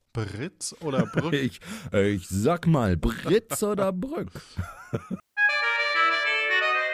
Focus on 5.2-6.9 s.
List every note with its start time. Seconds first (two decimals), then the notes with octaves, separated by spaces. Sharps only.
5.37 G#5
5.49 D5
5.63 A#4
5.78 D5
5.95 E4
6.10 D5
6.25 A4
6.50 F#4
6.61 D#5
6.75 C5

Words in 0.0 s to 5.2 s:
Britz oder Brück. Ich, äh, ich sag mal, Britz oder Brück?